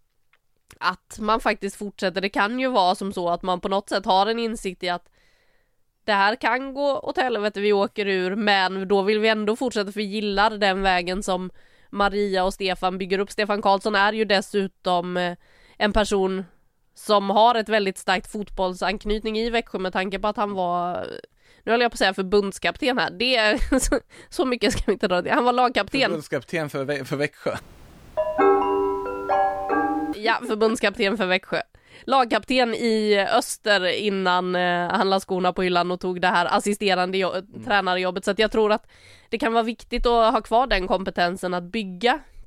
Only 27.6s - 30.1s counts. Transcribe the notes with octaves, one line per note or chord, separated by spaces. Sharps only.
D#5 B5
C#4 D4 G4 A#4 E6
B5
B4
D5 G5 A5 C6
D4 D#4 G#4 A#4